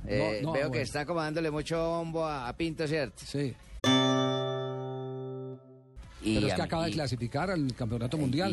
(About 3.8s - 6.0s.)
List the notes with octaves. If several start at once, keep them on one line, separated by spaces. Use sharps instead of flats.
C3 D5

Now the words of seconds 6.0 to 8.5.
Y pero es que acaba de clasificar al campeonato mundial.